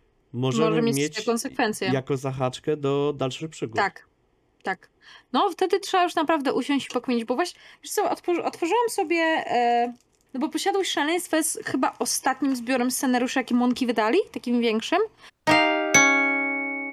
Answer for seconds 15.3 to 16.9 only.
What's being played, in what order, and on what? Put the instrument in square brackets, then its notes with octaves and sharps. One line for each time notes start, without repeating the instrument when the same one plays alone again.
[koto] D#4 G4 F5
[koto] C#4 [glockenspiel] C#7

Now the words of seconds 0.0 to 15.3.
możemy Może mieć, mieć konsekwencje. jako zahaczkę do dalszych przygód. Tak. Tak. No, wtedy trzeba już naprawdę usiąść i pokminić, bo właśnie, wiesz co, otworzy, otworzyłam sobie, e, no bo Posiadłość Szaleństwa jest chyba ostatnim zbiorem scenariuszy, jaki Monki wydali, takim większym,